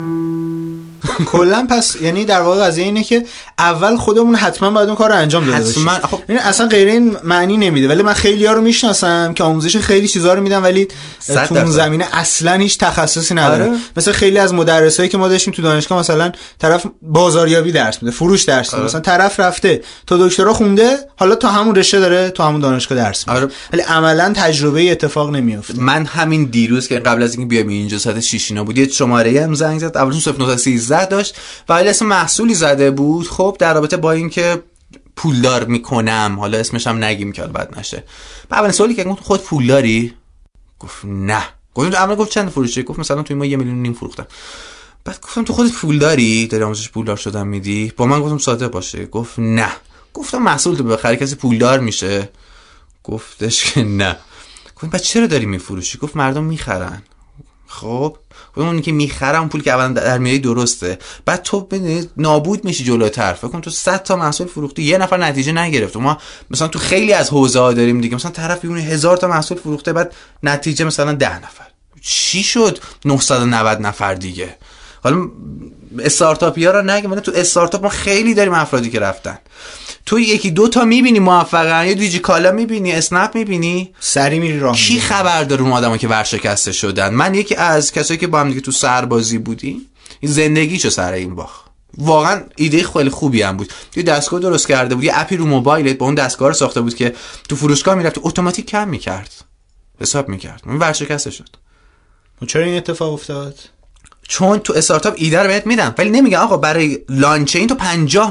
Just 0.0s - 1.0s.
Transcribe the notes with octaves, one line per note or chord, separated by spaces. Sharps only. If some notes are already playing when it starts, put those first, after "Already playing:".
Already playing: E3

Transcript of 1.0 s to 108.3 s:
کلا پس یعنی در واقع قضیه اینه که اول خودمون حتما باید اون کار رو انجام داده باشیم. خب. یعنی اصلا غیر این معنی نمیده. ولی من خیلی ها رو می‌شناسم که آموزش خیلی چیزا رو میدن ولی تو اون زمینه اصلا هیچ تخصصی نداره. آره. مثلا خیلی از مدرسایی که ما داشتیم تو دانشگاه مثلا طرف بازاریابی درس میده فروش درس میده. آره. مثلا طرف رفته تا دکترا خونده حالا تا همون رشته داره تو همون دانشگاه درس میده. آره. ولی عملا تجربه اتفاق نمیافته. من همین دیروز که قبل از اینکه بیام اینجا ساعت 6 اینا بود یه شماره هم زنگ زد اولش 0913 داشت و اسم محصولی زده بود. خب در رابطه با اینکه پولدار می‌کنم حالا اسمش هم نگیم که بعد نشه. اولین سوالی که گفت خود پولداری؟ گفت نه. گفتم اول گفت چند فروشه گفت مثلا توی ما یه میلیون نیم فروختم بعد گفتم تو خودت پول داری؟ داری آموزش پولدار شدن میدی؟ با من گفتم ساده باشه. گفت نه. گفتم محصول تو بخری کسی پولدار میشه. گفتش که نه. گفتم بعد چرا داری میفروشی؟ گفت مردم می‌خرن. خب. اون که می‌خرم پول که اولا در میای درسته. بعد تو نابود میشی جلوتر. فکر کن تو 100 تا محصول فروختی یه نفر نتیجه نگرفت ما مثلا تو خیلی از حوزه ها داریم دیگه. مثلا طرف اون هزار تا محصول فروخته بعد نتیجه مثلا ده نفر. چی شد 990 نفر دیگه؟ حالا استارتاپی ها رو نگه تو استارتاپ ما خیلی داریم افرادی که رفتن. تو یکی دو تا می‌بینی موفقن یا دیجی کالا می‌بینی اسنپ می‌بینی. سری میری راه کی خبر داره اون آدما که ورشکسته شدن؟ من یکی از کسایی که با هم دیگه تو سربازی بودیم زندگیشو سر این باخ واقعا ایده خیلی خوبی هم بود. یه دستگاه درست کرده بود یه اپی رو موبایلت با اون دستگاه رو ساخته بود که تو فروشگاه می‌رفت اتوماتیک کم می‌کرد. حساب می‌کرد. اون ورشکسته شد. چرا این اتفاق افتاد؟ چون تو استارتاپ ایده رو بهت میدم ولی نمیگن آقا برای لانچ این تو 50